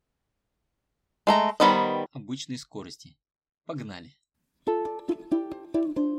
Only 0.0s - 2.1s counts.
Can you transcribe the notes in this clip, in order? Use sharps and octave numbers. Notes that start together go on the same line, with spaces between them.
G#3 A3 A#5
D#3 G3 B3 C5 D#5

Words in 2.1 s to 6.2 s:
обычной скорости. Погнали!